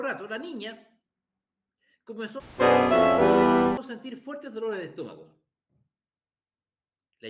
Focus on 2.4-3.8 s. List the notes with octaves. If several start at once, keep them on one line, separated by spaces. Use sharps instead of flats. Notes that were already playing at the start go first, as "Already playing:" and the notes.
F#2 B2 D4 G#4 B4 C5
F2 C#4 E5
E2 G3 B4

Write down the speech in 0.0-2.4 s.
rato, la niña comenzó